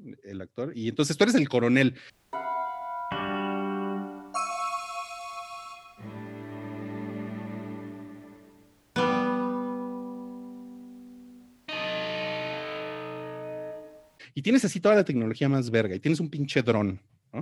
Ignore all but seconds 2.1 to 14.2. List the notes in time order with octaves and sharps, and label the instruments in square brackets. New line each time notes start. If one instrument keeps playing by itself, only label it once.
[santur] F5 F#5 B5
[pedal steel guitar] G3 F#4 [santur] D4
[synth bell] F5 C#6 E6 D#7
[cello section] A2 G3 A3 D4
[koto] G3 B3
[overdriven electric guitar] D#4 A4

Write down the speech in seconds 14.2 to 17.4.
y tienes así toda la tecnología más verga y tienes un pinche dron,